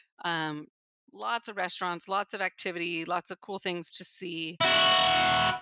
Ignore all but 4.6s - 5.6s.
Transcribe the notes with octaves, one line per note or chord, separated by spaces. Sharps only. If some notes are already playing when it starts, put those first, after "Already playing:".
E4 F#4